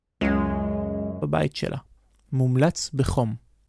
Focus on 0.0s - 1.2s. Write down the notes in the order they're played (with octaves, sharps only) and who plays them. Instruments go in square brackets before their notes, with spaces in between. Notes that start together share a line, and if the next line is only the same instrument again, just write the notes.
[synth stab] C#2 [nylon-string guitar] F#2 C#4 [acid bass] G#3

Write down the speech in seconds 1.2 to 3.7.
הבית שלה. מומלץ בחום.